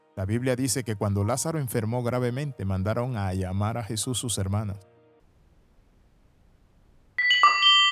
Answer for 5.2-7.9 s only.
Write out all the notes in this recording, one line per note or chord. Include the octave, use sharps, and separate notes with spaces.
B6
F#7
D6
G7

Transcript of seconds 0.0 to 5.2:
la Biblia dice que cuando Lázaro enfermó gravemente mandaron a llamar a Jesús sus hermanas,